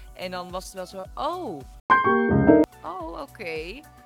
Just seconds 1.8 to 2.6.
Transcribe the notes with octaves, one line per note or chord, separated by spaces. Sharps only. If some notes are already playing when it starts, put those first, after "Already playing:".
C6 G6 C7
A#3 G4 C#6
F1 C#2
D4 D#4 A4 A#4 E5